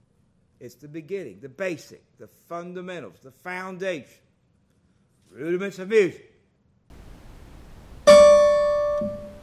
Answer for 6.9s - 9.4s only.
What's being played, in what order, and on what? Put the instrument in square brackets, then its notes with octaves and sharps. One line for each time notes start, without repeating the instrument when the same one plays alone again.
[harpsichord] D5 C#6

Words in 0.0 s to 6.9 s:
It's the beginning, the basic, the fundamentals, the foundation, rudiments of music.